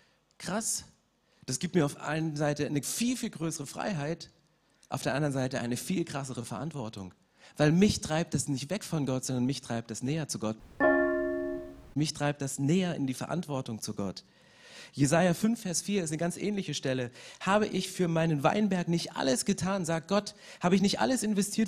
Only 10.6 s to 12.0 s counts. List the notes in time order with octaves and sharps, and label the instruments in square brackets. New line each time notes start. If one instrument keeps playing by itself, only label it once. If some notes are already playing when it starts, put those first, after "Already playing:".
[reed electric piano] C#4 F4 [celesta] D#5 C#6 A6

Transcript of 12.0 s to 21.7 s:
Mich treibt das näher in die Verantwortung zu Gott. Jesaja 5, Vers 4 ist eine ganz ähnliche Stelle. Habe ich für meinen Weinberg nicht alles getan, sagt Gott, habe ich nicht alles investiert